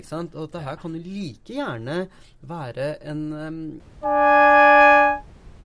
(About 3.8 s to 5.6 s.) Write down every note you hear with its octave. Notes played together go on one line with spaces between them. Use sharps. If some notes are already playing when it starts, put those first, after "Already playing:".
D4 D5 G#5